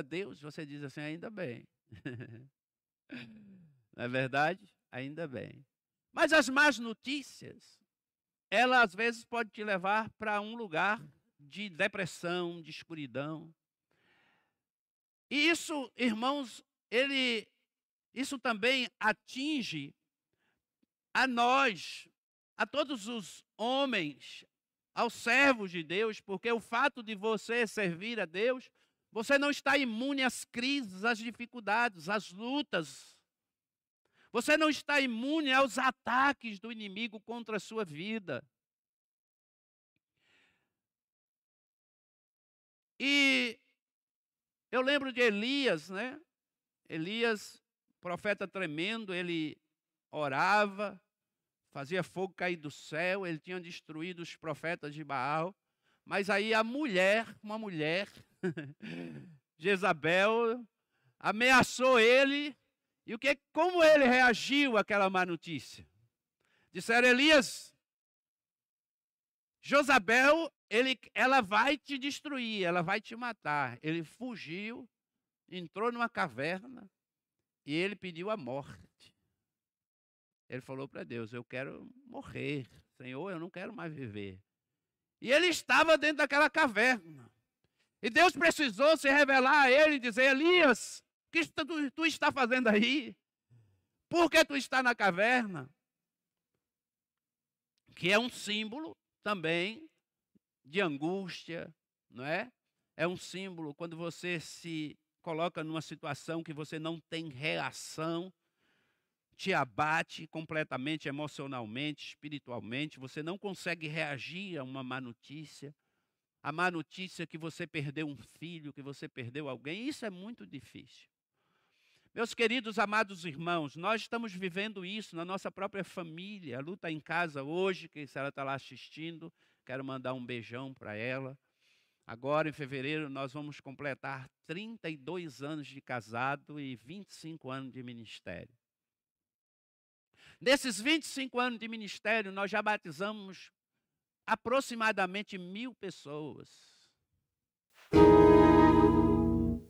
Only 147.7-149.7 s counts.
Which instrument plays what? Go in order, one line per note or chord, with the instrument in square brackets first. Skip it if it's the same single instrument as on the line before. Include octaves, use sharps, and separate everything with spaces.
[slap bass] A#1 E2 D#3 [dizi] D#4 [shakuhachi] E4 [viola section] G#4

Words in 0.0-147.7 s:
Deus, você diz assim: ainda bem. Não é verdade? Ainda bem. Mas as más notícias ela às vezes pode te levar para um lugar de depressão, de escuridão. E isso, irmãos, ele isso também atinge a nós, a todos os homens, aos servos de Deus, porque o fato de você servir a Deus, você não está imune às crises, às dificuldades, às lutas. Você não está imune aos ataques do inimigo contra a sua vida. E eu lembro de Elias, né? Elias, profeta tremendo, ele orava, fazia fogo cair do céu, ele tinha destruído os profetas de Baal. Mas aí a mulher, uma mulher, Jezabel, ameaçou ele. E o que, como ele reagiu àquela má notícia? Disseram, Elias, Josabel, ele, ela vai te destruir, ela vai te matar. Ele fugiu, entrou numa caverna e ele pediu a morte. Ele falou para Deus: Eu quero morrer, Senhor, eu não quero mais viver. E ele estava dentro daquela caverna. E Deus precisou se revelar a ele e dizer: Elias, que tu, tu está fazendo aí? Por que tu está na caverna? Que é um símbolo também de angústia, não é? É um símbolo quando você se coloca numa situação que você não tem reação te abate completamente emocionalmente, espiritualmente, você não consegue reagir a uma má notícia. A má notícia que você perdeu um filho, que você perdeu alguém, isso é muito difícil. Meus queridos amados irmãos, nós estamos vivendo isso na nossa própria família. A luta em casa hoje, que se ela está lá assistindo, quero mandar um beijão para ela. Agora, em fevereiro, nós vamos completar 32 anos de casado e 25 anos de ministério. Nesses 25 anos de ministério, nós já batizamos aproximadamente mil pessoas.